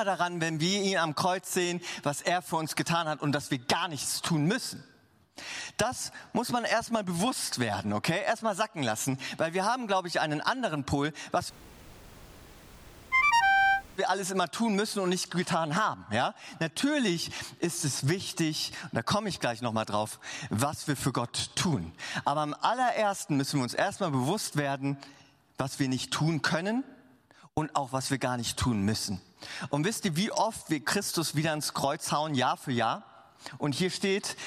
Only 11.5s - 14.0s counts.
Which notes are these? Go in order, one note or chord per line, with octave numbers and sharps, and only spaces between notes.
C6
D6
A#5
G5